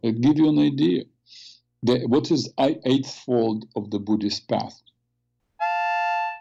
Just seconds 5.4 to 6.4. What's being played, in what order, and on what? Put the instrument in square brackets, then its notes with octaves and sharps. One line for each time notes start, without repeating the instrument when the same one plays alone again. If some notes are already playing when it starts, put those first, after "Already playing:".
[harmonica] F5 A5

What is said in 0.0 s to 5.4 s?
I'll give you an idea. The, what is eightfold of the Buddhist path?